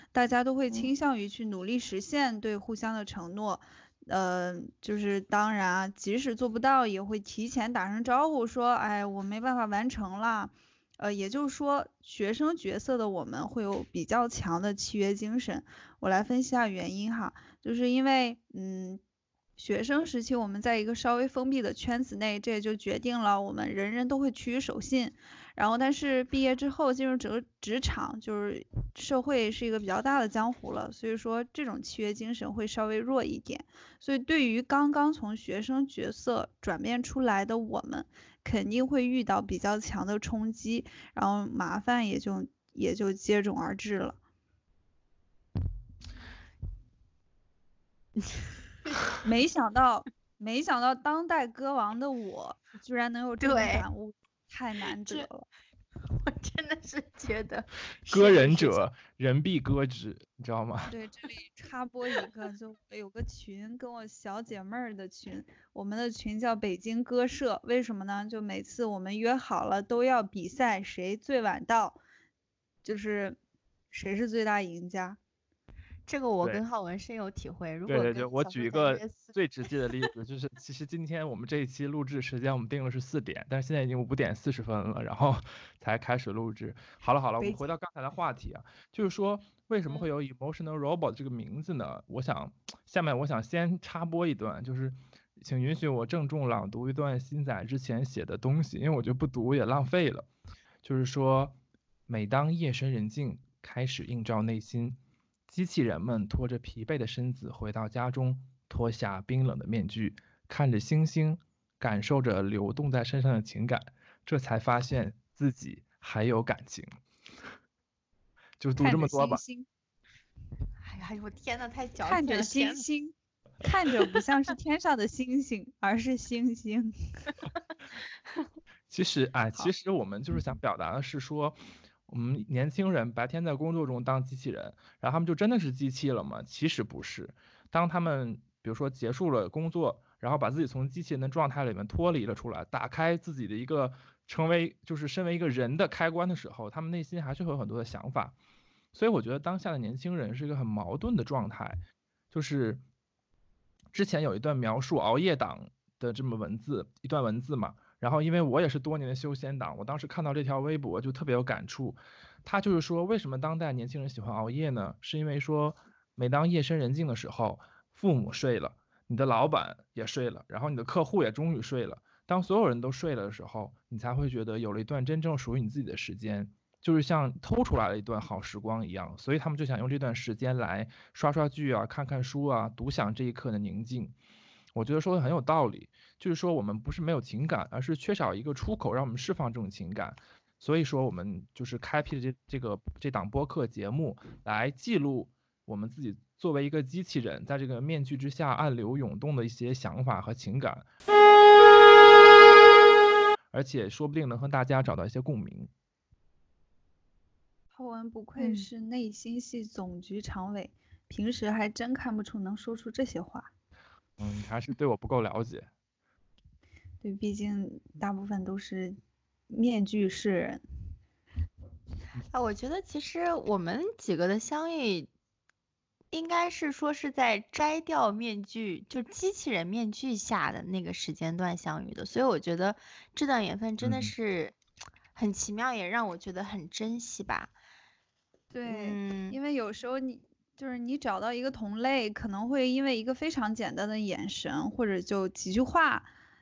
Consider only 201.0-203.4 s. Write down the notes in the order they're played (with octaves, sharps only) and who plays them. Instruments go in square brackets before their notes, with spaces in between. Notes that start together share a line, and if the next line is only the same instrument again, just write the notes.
[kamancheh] G#4
[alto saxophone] A#4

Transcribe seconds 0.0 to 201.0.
大家都会倾向于去努力实现对互相的承诺。呃，就是当然，即使做不到，也会提前打声招呼，说，哎，我没办法完成了。呃，也就是说，学生角色的我们会有比较强的契约精神。我来分析下原因哈，就是因为，嗯。学生时期，我们在一个稍微封闭的圈子内，这也就决定了我们人人都会趋于守信。然后，但是毕业之后进入整个职场，就是社会是一个比较大的江湖了，所以说这种契约精神会稍微弱一点。所以，对于刚刚从学生角色转变出来的我们，肯定会遇到比较强的冲击，然后麻烦也就也就接踵而至了。没想到，没想到当代歌王的我居然能有这种感悟，太难得了。我真的是觉得，歌人者人必歌之，你知道吗？对，这里插播一个，就有个群跟我小姐妹儿的群，我们的群叫北京歌社，为什么呢？就每次我们约好了都要比赛，谁最晚到，就是谁是最大赢家。这个我跟浩文深有体会。对对对，我举一个最直接的例子，就是其实今天我们这一期录制时间我们定的是四点，但是现在已经五点四十分了，然后才开始录制。好了好了，我们回到刚才的话题啊，就是说为什么会有 emotional robot 这个名字呢？我想下面我想先插播一段，就是请允许我郑重朗读一段新仔之前写的东西，因为我觉得不读也浪费了。就是说，每当夜深人静，开始映照内心，机器人们拖着疲惫的身子回到家中，脱下冰冷的面具，看着星星，感受着流动在身上的情感，这才发现自己还有感情。就读这么多吧。哎呀，我天呐，太矫情了！看着星星，看着不像是天上的星星，而是星星。其实，哎，其实我们就是想表达的是说，我们年轻人白天在工作中当机器人，然后他们就真的是机器了吗？其实不是。当他们比如说结束了工作，然后把自己从机器人的状态里面脱离了出来，打开自己的一个成为就是身为一个人的开关的时候，他们内心还是会有很多的想法。所以我觉得当下的年轻人是一个很矛盾的状态，就是之前有一段描述熬夜党的这么文字一段文字嘛，然后因为我也是多年的修仙党，我当时看到这条微博就特别有感触。他就是说，为什么当代年轻人喜欢熬夜呢？是因为说，每当夜深人静的时候，父母睡了，你的老板也睡了，然后你的客户也终于睡了，当所有人都睡了的时候，你才会觉得有了一段真正属于你自己的时间。就是像偷出来了一段好时光一样，所以他们就想用这段时间来刷刷剧啊、看看书啊、独享这一刻的宁静。我觉得说的很有道理，就是说我们不是没有情感，而是缺少一个出口让我们释放这种情感。所以说我们就是开辟了这这个这档播客节目，来记录我们自己作为一个机器人，在这个面具之下暗流涌动的一些想法和情感，